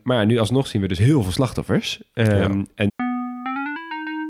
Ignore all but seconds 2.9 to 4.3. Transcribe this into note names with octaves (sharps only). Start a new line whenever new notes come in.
B3
C4
C#4
D4
E4
D#4
D#4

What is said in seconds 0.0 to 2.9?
maar ja, nu alsnog zien we dus heel veel slachtoffers. Ehm, Ja. En